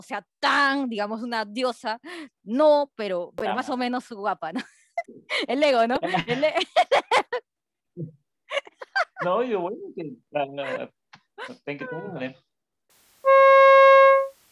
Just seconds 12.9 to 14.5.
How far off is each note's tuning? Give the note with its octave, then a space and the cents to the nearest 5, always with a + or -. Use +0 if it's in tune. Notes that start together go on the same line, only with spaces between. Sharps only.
C#5 -40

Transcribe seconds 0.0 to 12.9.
sea, tan, digamos, una diosa, no, pero, pero más o menos guapa, ¿no? El ego, ¿no? El e no, yo bueno, que uh, tengo que tener,